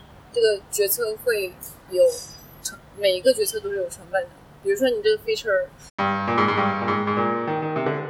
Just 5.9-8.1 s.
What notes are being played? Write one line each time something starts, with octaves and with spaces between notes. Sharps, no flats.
G2
A#2
G#2
G#2
G2
A#2
G#2
G#2
A#2
D#3
D#3
C3
D3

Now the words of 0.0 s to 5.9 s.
这个决策会有成每一个决策都是有成本的，比如说你这个 feature